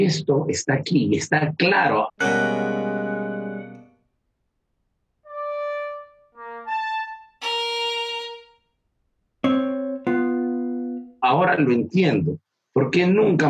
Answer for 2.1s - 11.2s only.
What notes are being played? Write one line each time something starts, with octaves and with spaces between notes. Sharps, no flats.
B2 G3 G#3 A#3 C#4 F#5
D5
A#3
A5
A#4
C4 C#5
B3 F4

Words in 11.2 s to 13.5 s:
ahora lo entiendo. ¿Por qué nunca